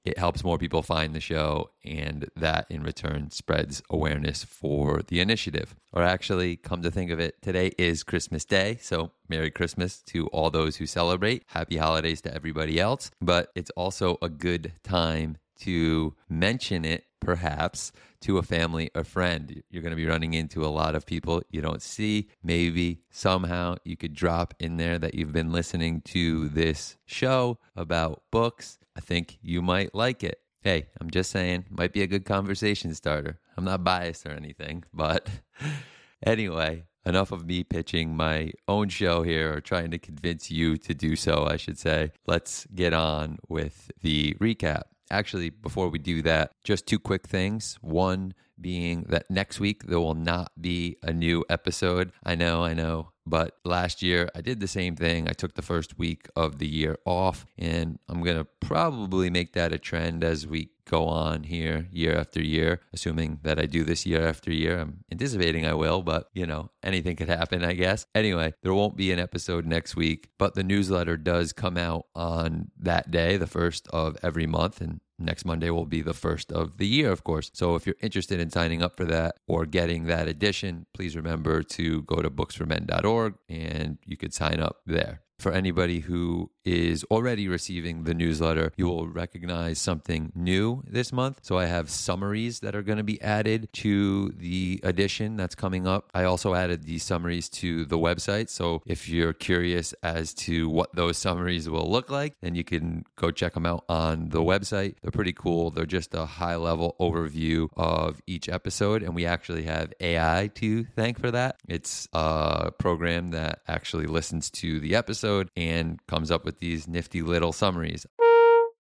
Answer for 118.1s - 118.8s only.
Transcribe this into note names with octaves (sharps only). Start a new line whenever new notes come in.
A#4